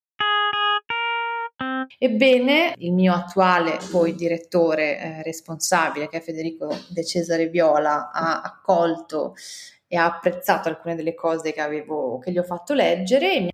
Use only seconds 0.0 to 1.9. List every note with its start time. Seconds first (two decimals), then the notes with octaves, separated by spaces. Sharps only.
0.20 G#4
0.53 G#4
0.90 A#4
1.61 C4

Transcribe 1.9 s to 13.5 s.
Ebbene, il mio attuale poi direttore eh, responsabile, che è Federico De Cesare Viola, ha accolto e ha apprezzato alcune delle cose che, avevo, che gli ho fatto leggere.